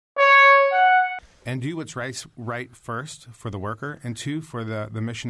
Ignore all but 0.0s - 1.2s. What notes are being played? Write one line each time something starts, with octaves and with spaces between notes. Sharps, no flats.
C#5
F#5